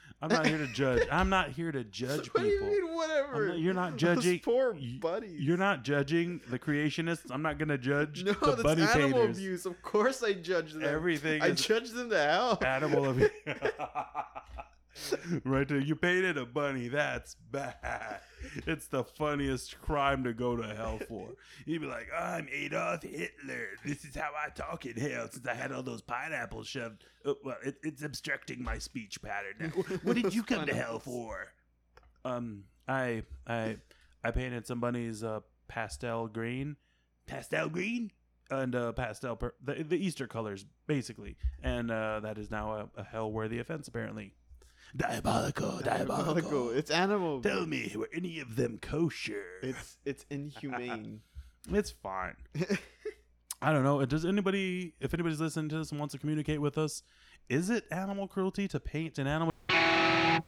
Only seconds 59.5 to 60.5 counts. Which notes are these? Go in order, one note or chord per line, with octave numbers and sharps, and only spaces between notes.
E3 F#3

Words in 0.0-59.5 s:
I'm not here to judge. I'm not here to judge What do You mean, whatever. Not, you're not Those judging- poor y- buddies. You're not judging the creationists. I'm not gonna judge no, the that's bunny animal painters. abuse. Of course, I judge them. Everything I judge them to hell. Animal abuse. right there. You painted a bunny. That's bad. It's the funniest crime to go to hell for. You'd be like, I'm Adolf Hitler. This is how I talk in hell since I had all those pineapples shoved. Oh, well, it, it's obstructing my speech pattern now. What did you come to hell for? Um, I I I painted some bunnies uh, pastel green, pastel green, and uh, pastel pur- the the Easter colors basically, and uh, that is now a, a hell worthy offense apparently. Diabolical, Diabolical. It's animal. Tell me, were any of them kosher? It's it's inhumane. It's fine. I don't know. Does anybody, if anybody's listening to this and wants to communicate with us, is it animal cruelty to paint an animal?